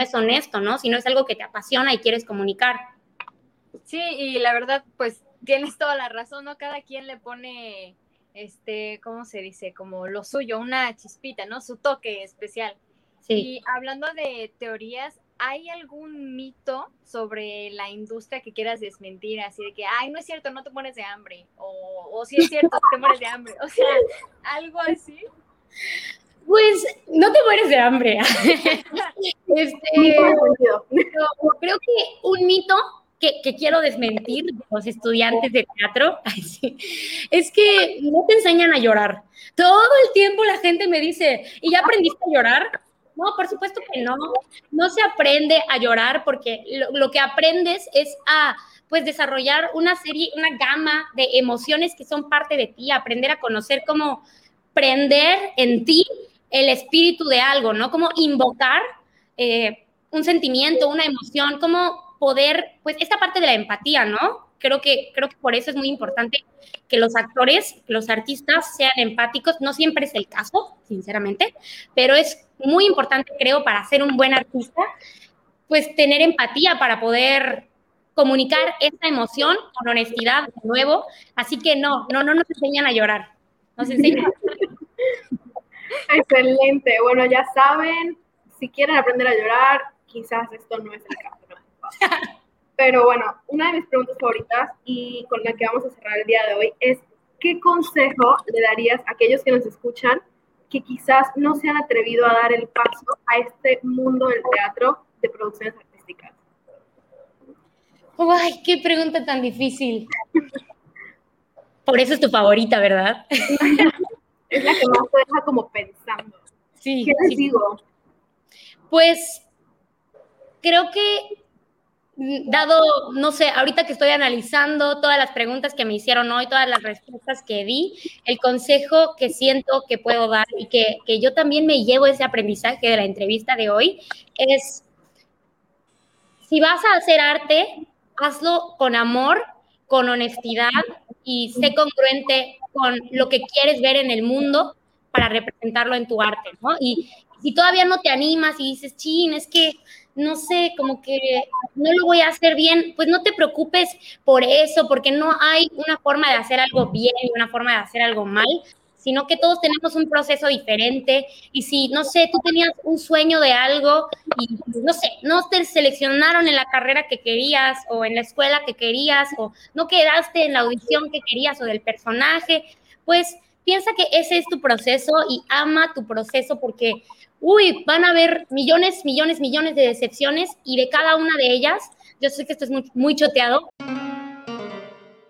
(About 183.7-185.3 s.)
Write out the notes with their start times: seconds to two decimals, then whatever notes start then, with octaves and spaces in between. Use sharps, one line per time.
183.80 C#4
183.88 C4
183.95 C#4
184.47 A#3
184.59 G#3
184.70 G3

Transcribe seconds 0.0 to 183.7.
es honesto, ¿no? Si no es algo que te apasiona y quieres comunicar. Sí, y la verdad, pues tienes toda la razón, ¿no? Cada quien le pone, este, ¿cómo se dice? Como lo suyo, una chispita, ¿no? Su toque especial. Sí. Y hablando de teorías, ¿hay algún mito sobre la industria que quieras desmentir? Así de que, ay, no es cierto, no te mueres de hambre. O, o sí es cierto, te mueres de hambre. O sea, algo así. Pues no te mueres de hambre. este, creo que un mito que, que, quiero desmentir de los estudiantes de teatro es que no te enseñan a llorar. Todo el tiempo la gente me dice, ¿y ya aprendiste a llorar? No, por supuesto que no. No se aprende a llorar porque lo, que aprendes es a pues desarrollar una serie, una gama de emociones que son parte de ti, aprender a conocer cómo prender en ti el espíritu de algo, ¿no? Cómo invocar eh, un sentimiento, una emoción, cómo poder, pues esta parte de la empatía, ¿no? Creo que, creo que por eso es muy importante que los actores, los artistas sean empáticos. No siempre es el caso, sinceramente, pero es muy importante, creo, para ser un buen artista, pues tener empatía para poder comunicar esa emoción con honestidad de nuevo. Así que no, no, no nos enseñan a llorar. Nos enseñan Excelente. Bueno, ya saben, si quieren aprender a llorar, quizás esto no es el caso. Pero bueno, una de mis preguntas favoritas y con la que vamos a cerrar el día de hoy es, ¿qué consejo le darías a aquellos que nos escuchan que quizás no se han atrevido a dar el paso a este mundo del teatro de producciones artísticas? ¡Ay, qué pregunta tan difícil! Por eso es tu favorita, ¿verdad? es la que más te deja como pensando. Sí. ¿Qué les digo? Pues creo que dado, no sé, ahorita que estoy analizando todas las preguntas que me hicieron hoy, todas las respuestas que di, el consejo que siento que puedo dar y que, que yo también me llevo ese aprendizaje de la entrevista de hoy es, si vas a hacer arte, hazlo con amor, con honestidad y sé congruente con lo que quieres ver en el mundo para representarlo en tu arte, ¿no? Y si todavía no te animas y dices, chin, es que no sé, como que no lo voy a hacer bien, pues no te preocupes por eso, porque no hay una forma de hacer algo bien y una forma de hacer algo mal, sino que todos tenemos un proceso diferente. Y si, no sé, tú tenías un sueño de algo y, no sé, no te seleccionaron en la carrera que querías o en la escuela que querías o no quedaste en la audición que querías o del personaje, pues piensa que ese es tu proceso y ama tu proceso porque uy, van a haber millones, millones, millones de decepciones y de cada una de ellas, yo sé que esto es muy, muy choteado,